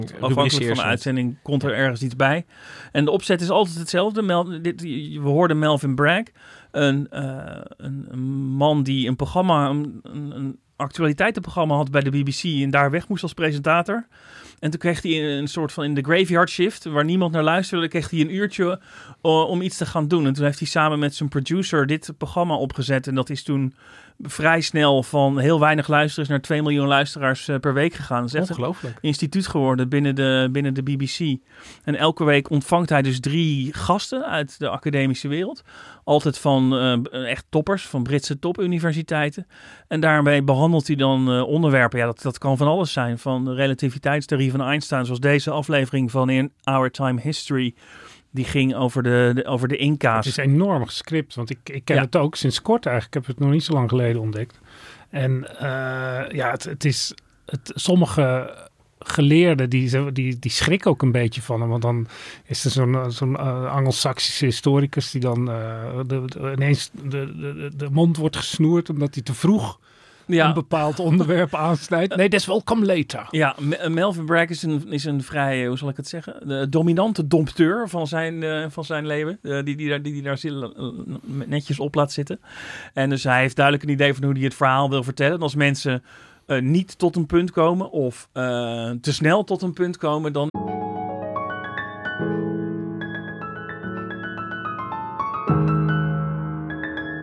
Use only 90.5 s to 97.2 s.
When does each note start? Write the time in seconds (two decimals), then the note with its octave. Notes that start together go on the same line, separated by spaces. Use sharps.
90.54 G#2 F#3 A3 G#5
90.68 F#5
90.81 G#5
90.96 F#5
91.09 C#5
91.22 D#5
91.36 C#6
91.50 F#6
91.64 G#6
91.78 A6
92.05 F#6
92.19 A2 E3 G#3
93.01 G#6
93.15 G#6
93.28 G#6
93.41 E6
93.56 F#6
93.69 A6
93.83 A2 F#3 A3 F#6
93.97 E6
94.10 G#6
94.23 F#6
94.38 E6
94.51 F#6
94.65 D#6
94.79 C6
94.92 A5
95.20 C#6
95.34 D#6
95.47 D#2 D#3 G#3 E6
95.68 E6
95.89 F#6
96.70 G#6
96.83 A6
96.97 G#6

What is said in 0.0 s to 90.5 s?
Klopt, afhankelijk van de uitzending komt er ergens iets bij. En de opzet is altijd hetzelfde. Mel, dit, we hoorden Melvin Bragg, een, een, een man die een programma, een, een actualiteitenprogramma had bij de BBC en daar weg moest als presentator. En toen kreeg hij een soort van in de graveyard shift, waar niemand naar luisterde, kreeg hij een uurtje uh, om iets te gaan doen. En toen heeft hij samen met zijn producer dit programma opgezet. En dat is toen vrij snel van heel weinig luisteraars naar 2 miljoen luisteraars uh, per week gegaan. Dat is echt Ongelooflijk. een instituut geworden binnen de, binnen de BBC. En elke week ontvangt hij dus drie gasten uit de academische wereld. Altijd van uh, echt toppers, van Britse topuniversiteiten. En daarmee behandelt hij dan uh, onderwerpen. Ja, dat, dat kan van alles zijn. Van de van Einstein, zoals deze aflevering van In Our Time History. Die ging over de, de over de Inca's. Het is enorm gescript, want ik, ik ken ja. het ook sinds kort eigenlijk. Ik heb het nog niet zo lang geleden ontdekt. En uh, ja, het, het is... Het, sommige geleerden die, die, die schrikken ook een beetje van hem. Want dan is er zo'n zo'n uh, Anglo-Saxische historicus die dan uh, de, de, ineens de, de, de mond wordt gesnoerd omdat hij te vroeg ja. een bepaald onderwerp aansnijdt. Nee, dat is welcome later. Ja, Melvin Bragg is een, is een vrij, hoe zal ik het zeggen, de dominante dompteur van zijn, uh, van zijn leven. Uh, die, die, daar, die, die daar netjes op laat zitten. En dus hij heeft duidelijk een idee van hoe hij het verhaal wil vertellen. En als mensen uh, niet tot een punt komen of uh, te snel tot een punt komen, dan